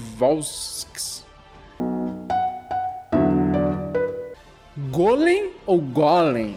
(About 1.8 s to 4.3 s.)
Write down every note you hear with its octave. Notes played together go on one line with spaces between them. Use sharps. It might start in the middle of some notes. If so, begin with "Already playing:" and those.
Already playing: B1 B2 F#3
F#5
F#5
E2 D3 F#3 E5
D5
B4